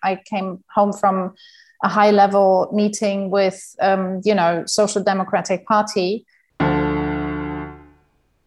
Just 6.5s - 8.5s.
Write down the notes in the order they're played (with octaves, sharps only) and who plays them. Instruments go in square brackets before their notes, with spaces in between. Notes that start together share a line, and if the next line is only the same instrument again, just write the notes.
[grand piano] D2 D3 F3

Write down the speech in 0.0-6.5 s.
I came home from a high level meeting with, um, you know, Social Democratic Party.